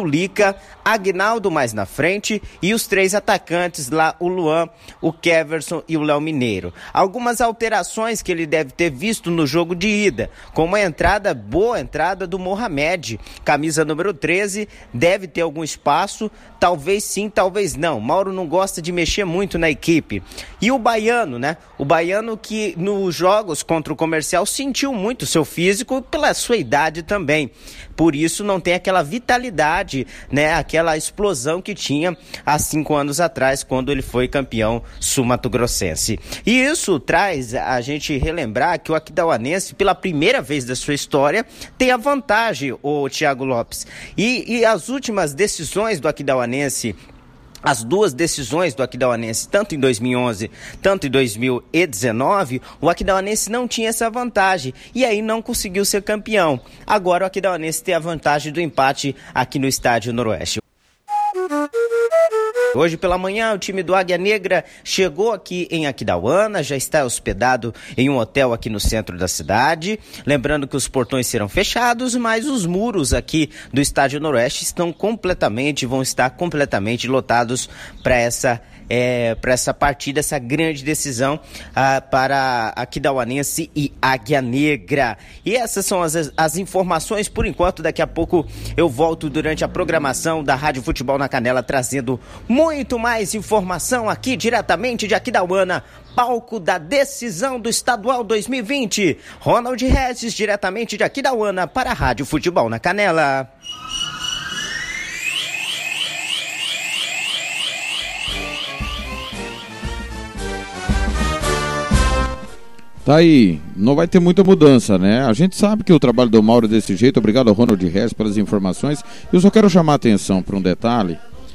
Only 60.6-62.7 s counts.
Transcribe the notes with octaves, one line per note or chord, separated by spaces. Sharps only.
G#5
F#4
D4
A#4
A#4
E5
A4
B4